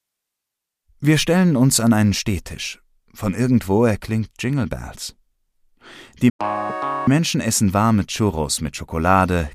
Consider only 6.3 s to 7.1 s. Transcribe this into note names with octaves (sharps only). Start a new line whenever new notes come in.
G#2 D#4 F#4 C#5
C#3